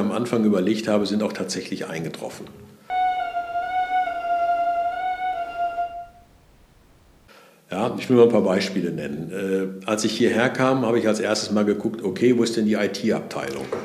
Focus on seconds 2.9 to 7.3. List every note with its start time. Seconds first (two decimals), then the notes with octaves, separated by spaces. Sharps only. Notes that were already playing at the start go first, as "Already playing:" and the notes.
Already playing: F#5
3.19 F5
3.62 F#5
4.05 F5
4.92 F#5
5.35 F5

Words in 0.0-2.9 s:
am Anfang überlegt habe, sind auch tatsächlich eingetroffen.